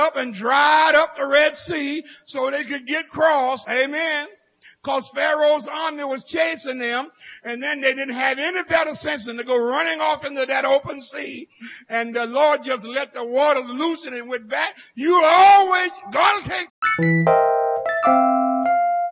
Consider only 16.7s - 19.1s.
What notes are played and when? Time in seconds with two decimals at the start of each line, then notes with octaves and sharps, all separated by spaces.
16.82 E6 F#6 A6 C#7
16.99 E3 B6
17.27 A#4 C5 D#5 E5 G5
17.86 E5 A6
18.03 C4 E5 F5 D6 E6
18.66 F5